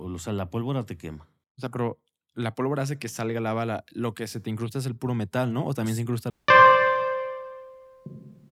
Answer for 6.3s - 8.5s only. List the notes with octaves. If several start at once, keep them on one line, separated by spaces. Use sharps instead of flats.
C5 D5